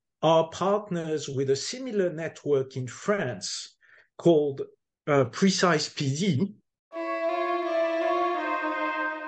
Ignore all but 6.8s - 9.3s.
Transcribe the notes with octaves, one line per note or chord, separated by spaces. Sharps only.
E4 C#5
F4 C#5
E4 D5
F4 C#5
D#4 C5
C5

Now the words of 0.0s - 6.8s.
are partners with a similar network in France called uh, Precise PD.